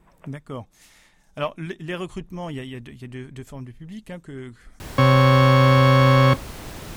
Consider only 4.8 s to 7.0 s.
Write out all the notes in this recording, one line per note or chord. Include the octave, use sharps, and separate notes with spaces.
C3 C#5